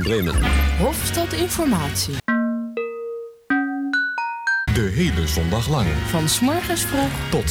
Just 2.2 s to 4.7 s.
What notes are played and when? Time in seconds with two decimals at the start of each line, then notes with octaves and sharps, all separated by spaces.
2.28 A#3
2.77 A#4
3.50 C#4
3.93 F#6
4.18 A#5
4.47 G6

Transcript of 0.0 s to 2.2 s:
Bremen. Hofstad Informatie.